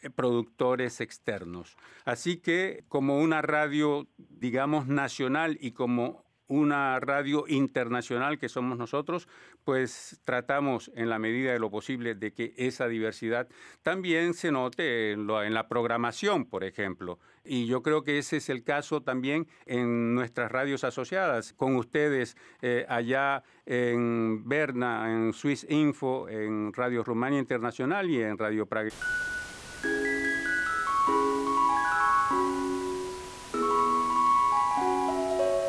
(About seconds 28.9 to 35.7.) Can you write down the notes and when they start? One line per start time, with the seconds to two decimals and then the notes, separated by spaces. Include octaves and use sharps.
29.02 F#6
29.84 C#4 E4 G#4 G#6
30.05 B6
30.25 G#6
30.46 F#6
30.66 E6
30.87 C#6
31.07 C#4 E4 G#4 B5
31.47 C#6
31.57 B5
31.69 G#5
31.77 G#6
31.85 F#6
31.92 E6
32.00 C#6
32.31 C#4 F#4 B5
33.54 B3 E4 G#4 E6
33.62 C#6
33.71 B5
33.79 C#6
34.10 B5
34.16 C#6
34.27 C#6
34.36 B5
34.52 G#5
34.57 B5
34.71 G#5
34.77 C#4 F#4 F#5
35.08 E5
35.31 E5
35.39 C#5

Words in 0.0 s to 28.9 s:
productores externos. Así que como una radio, digamos, nacional y como una radio internacional que somos nosotros, pues tratamos en la medida de lo posible de que esa diversidad también se note en, la programación, por ejemplo. Y yo creo que ese es el caso también en nuestras radios asociadas, con ustedes eh, allá en Berna, en Swiss Info, en Radio Rumania Internacional y en Radio Praga